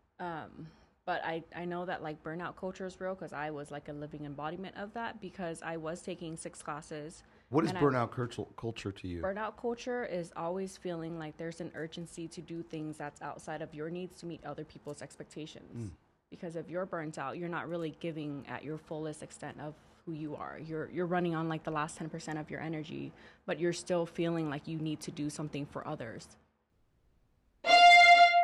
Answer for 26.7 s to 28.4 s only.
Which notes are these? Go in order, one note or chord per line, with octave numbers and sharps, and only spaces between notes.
F5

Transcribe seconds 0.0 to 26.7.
um, but I, I know that like burnout culture is real because I was like a living embodiment of that because I was taking six classes. What is and I- burnout culture, culture to you? Burnout culture is always feeling like there's an urgency to do things that's outside of your needs to meet other people's expectations. Because if you're burnt out, you're not really giving at your fullest extent of who you are. You're you're running on like the last 10% of your energy, but you're still feeling like you need to do something for others.